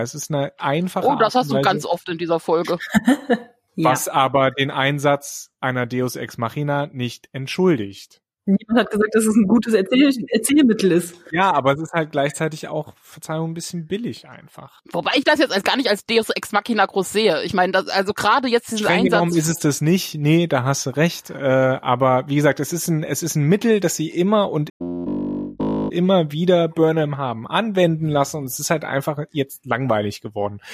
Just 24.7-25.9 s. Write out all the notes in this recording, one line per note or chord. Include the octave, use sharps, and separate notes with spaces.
F2
G1
G#1